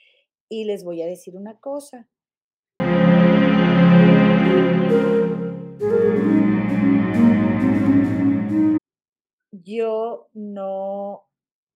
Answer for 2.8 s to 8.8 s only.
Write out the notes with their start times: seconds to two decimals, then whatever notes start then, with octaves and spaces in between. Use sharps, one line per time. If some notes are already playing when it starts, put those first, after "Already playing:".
Already playing: C#2 C#3 F3 G#3 C4
4.00 G#4
4.45 F#4
4.90 A#4
5.80 A#1 G#2 F#3 G#4
5.91 A#4
6.02 G#4
6.16 C#4
6.24 D#4
6.69 C#4
7.14 A#3
7.60 C4
7.73 C#4
7.86 C4
8.04 C#4
8.50 D#4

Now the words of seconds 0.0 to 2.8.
Y les voy a decir una cosa.